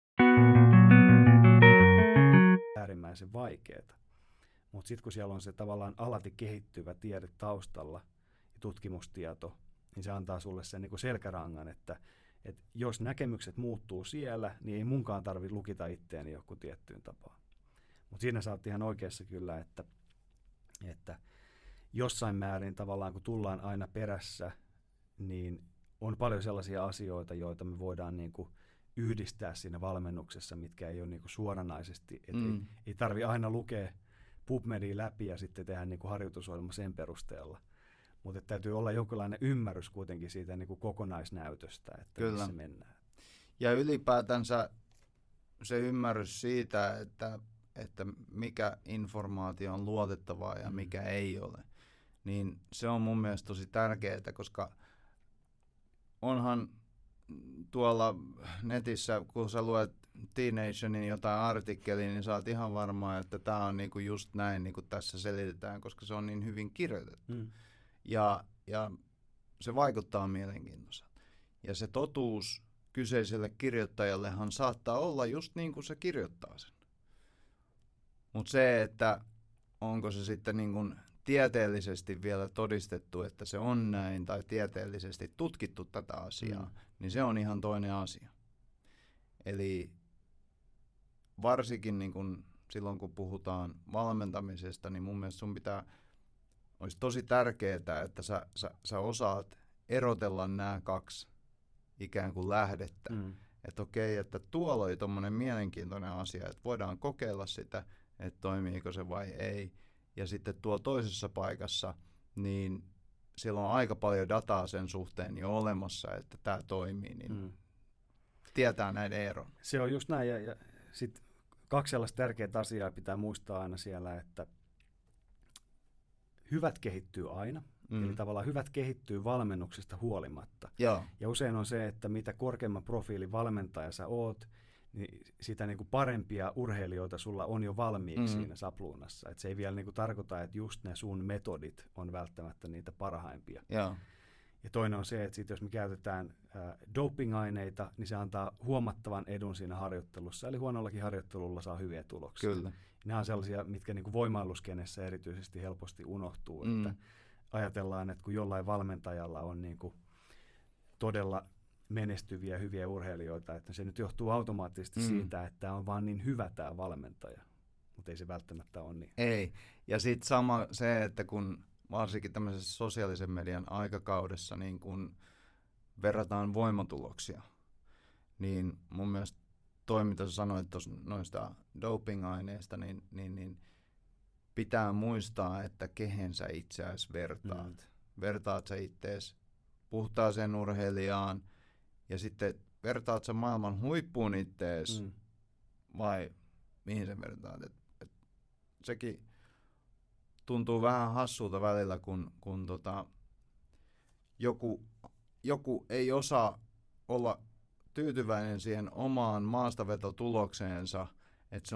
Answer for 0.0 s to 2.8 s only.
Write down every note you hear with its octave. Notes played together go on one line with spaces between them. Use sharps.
B3 F#4
A#2
A#2
F#3
B3
A#2
A#2
F#3
F#3 A#4
F#2
A3
C#3
F#3